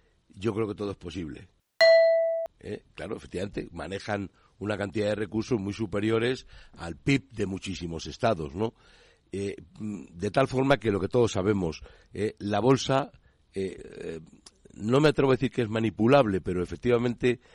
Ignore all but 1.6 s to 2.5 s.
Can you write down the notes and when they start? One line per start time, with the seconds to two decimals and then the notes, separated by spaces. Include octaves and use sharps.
1.81 E5